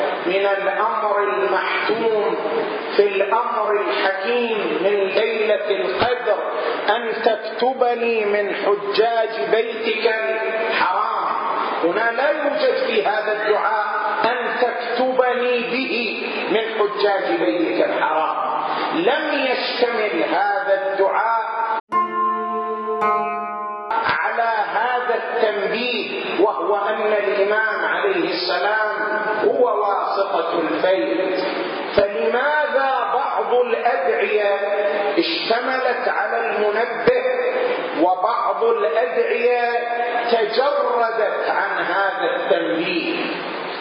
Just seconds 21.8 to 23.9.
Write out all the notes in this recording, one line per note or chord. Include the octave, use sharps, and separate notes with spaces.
A3 F4
G#3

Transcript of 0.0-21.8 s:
من الأمر المحتوم في الأمر الحكيم من ليلة القدر أن تكتبني من حجاج بيتك الحرام. هنا لا يوجد في هذا الدعاء أن تكتبني به من حجاج بيتك الحرام. لم يشتمل هذا الدعاء